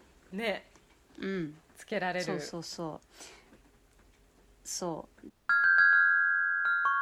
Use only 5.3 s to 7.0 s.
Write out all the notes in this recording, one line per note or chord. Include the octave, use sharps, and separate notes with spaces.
F6 G#6
G6
F6 G#6
F6
F6
C#6